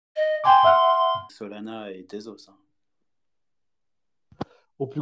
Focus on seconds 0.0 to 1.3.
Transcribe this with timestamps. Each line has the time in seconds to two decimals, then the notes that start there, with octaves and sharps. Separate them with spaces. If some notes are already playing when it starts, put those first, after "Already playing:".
0.16 D#5
0.44 G5 G#5 C6 D6
0.64 E5 F#5 F6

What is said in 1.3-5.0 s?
Solana et Tezos. Hein. Au plus